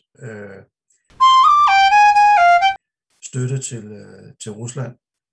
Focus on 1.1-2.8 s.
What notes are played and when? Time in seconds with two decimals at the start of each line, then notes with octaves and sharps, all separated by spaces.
1.21 C6
1.44 D#6
1.48 D6
1.68 G5
1.91 G#5
2.15 G#5
2.37 F5
2.61 G5